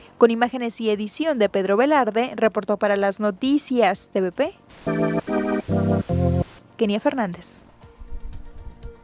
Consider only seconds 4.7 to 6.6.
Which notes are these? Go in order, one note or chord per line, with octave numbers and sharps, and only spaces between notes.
E3 A3 D4 G4
G#3 B3 D#4 G4
G2 E3 G3 A#3
F2 C3 F3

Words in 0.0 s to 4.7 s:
Con imágenes y edición de Pedro Velarde, reportó para las noticias TVP,